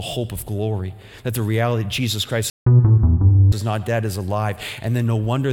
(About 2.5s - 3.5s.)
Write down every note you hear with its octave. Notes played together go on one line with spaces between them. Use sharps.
B2
A2
E2
G2